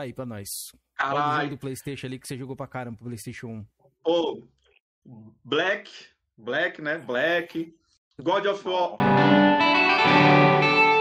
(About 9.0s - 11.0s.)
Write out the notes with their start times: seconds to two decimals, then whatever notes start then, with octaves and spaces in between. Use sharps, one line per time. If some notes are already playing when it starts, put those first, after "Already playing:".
Already playing: C#3 G3 B3
9.17 D4
9.61 E4
9.75 F#4
9.89 G4
9.98 A4
10.05 D3 F#3 B3 G4
10.62 A4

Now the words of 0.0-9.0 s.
aí pra nós. Qual o jogo Caralho. do PlayStation ali que você jogou pra caramba pro PlayStation 1? Pô, Black, Black, né? Black. God of War